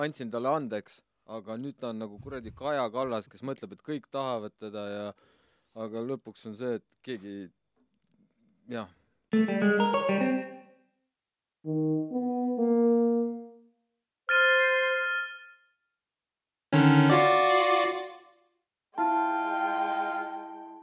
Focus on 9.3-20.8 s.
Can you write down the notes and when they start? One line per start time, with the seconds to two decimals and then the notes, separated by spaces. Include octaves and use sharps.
9.33 A3
9.48 G3
9.62 G#3
9.80 A#4
9.94 C#5
10.09 G3
10.21 C4
11.66 D#3
12.12 B3
12.59 A#3
14.29 C5 F6 A6 D#7
16.73 D3 D#3 C#4
17.10 F4 F#4 D5
18.98 G#3 E4 F4 G5 A5